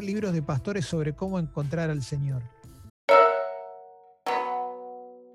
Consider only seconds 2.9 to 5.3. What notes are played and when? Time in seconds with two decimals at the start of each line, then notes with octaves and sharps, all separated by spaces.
3.09 A#4 C#5 E5 F#5
4.26 F#3 B3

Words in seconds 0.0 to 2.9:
libros de pastores sobre cómo encontrar al Señor.